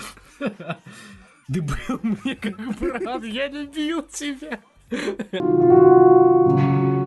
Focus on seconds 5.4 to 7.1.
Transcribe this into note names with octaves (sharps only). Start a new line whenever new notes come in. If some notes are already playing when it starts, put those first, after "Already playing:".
Already playing: C3 D#3 F#3 F4 F#4
F4
F#4
C#3 F#3